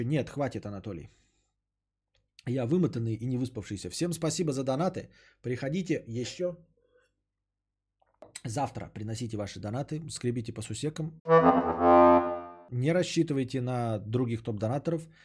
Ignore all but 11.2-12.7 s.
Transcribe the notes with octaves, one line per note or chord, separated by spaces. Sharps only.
E3
F2
F2
E2
F2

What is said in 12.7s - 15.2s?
Не рассчитывайте на других топ-донаторов.